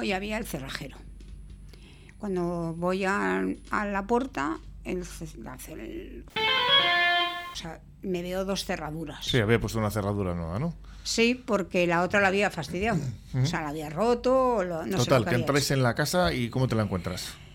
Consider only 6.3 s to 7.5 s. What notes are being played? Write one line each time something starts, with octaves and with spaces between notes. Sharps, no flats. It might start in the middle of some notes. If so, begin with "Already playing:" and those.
A4
C5
B4
C#5
F4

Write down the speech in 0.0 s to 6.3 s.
y había el cerrajero. Cuando voy a, la puerta, el, o